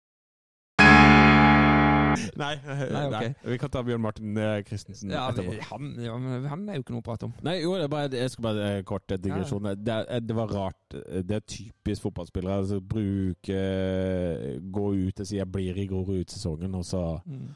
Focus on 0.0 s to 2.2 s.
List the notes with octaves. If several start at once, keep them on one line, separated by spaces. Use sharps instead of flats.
D2 G#3 G#6 D#7